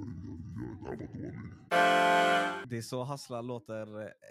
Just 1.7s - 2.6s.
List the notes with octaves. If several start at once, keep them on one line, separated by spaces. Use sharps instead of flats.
G2 F3 G3 A3